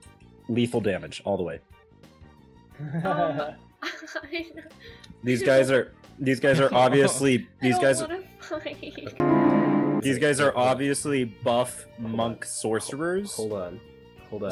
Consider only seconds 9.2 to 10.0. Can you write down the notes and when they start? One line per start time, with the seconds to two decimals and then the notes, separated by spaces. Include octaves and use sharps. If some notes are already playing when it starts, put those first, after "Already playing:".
Already playing: D3 G#3 C4 F4 G#4
9.29 E4
9.44 D4